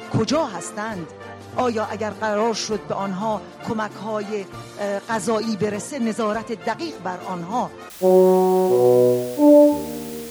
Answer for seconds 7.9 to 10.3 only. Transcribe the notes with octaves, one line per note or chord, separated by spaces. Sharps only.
F#3
B2
D4
D#2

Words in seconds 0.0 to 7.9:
کجا هستند آیا اگر قرار شد به آنها کمک های غذایی برسه نظارت دقیق بر آنها